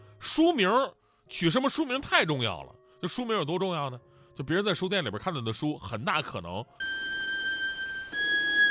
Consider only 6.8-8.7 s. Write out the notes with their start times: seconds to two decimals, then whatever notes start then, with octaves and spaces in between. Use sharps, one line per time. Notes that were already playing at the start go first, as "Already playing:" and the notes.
Already playing: G6
8.16 G#6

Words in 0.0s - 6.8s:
书名取什么书名太重要了。这书名有多重要呢？就别人在书店里边看到的书，很大可能